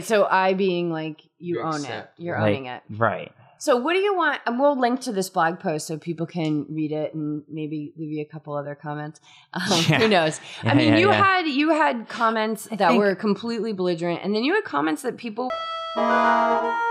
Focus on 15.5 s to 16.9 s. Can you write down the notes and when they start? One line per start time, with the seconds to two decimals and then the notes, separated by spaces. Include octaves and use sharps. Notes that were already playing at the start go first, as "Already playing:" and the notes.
Already playing: E5
15.96 A#3 E4 G#4 D#5
16.10 B4
16.23 A#4
16.37 A#4
16.50 A#4
16.63 A#4